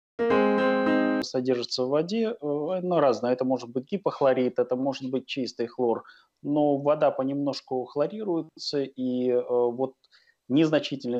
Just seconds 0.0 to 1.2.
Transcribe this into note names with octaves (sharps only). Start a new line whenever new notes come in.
A#3
G#3 C4
G#3 C4
C4 D#4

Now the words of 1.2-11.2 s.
содержится в воде, э, оно разное. Это может быть гипохлорид, это может быть чистый хлор. Но вода понемножку хлорируется, и э, вот незначительное